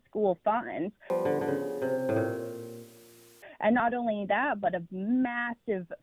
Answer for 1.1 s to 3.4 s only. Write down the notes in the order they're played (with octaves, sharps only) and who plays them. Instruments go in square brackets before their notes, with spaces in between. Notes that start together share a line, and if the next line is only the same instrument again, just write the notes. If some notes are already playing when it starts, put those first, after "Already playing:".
Already playing: [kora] F3 G3 B3
D3
D3
C#3
C3
A2
A#2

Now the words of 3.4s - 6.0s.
and not only that, but a massive